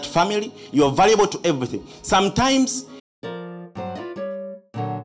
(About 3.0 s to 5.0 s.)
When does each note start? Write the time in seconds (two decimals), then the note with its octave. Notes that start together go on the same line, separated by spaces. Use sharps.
3.23 F3 A#4 D5
3.75 G2 F#3 C5
3.95 E4 F4 B4 D5 D#5
4.16 G3 C#5
4.74 A#2 D3 F#3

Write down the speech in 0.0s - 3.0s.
family, you're valuable to everything. Sometimes